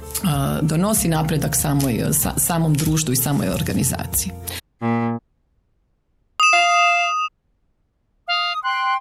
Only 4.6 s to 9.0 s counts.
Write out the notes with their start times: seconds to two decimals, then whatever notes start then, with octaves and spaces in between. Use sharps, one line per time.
4.81 A#2
6.40 D#6 E7
6.54 F5
8.28 F5 D#6
8.63 G5 C6 F#6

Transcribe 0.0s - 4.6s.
donosi napredak samoj, samom društvu i samoj organizaciji.